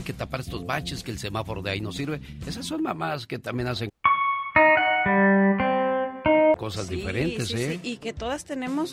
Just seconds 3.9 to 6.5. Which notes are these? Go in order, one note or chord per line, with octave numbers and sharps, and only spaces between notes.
C#6
D#4
F#5
G3
C4
D#4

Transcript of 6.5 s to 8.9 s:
cosas Sí, diferentes, sí, ¿eh? sí, Y que todas tenemos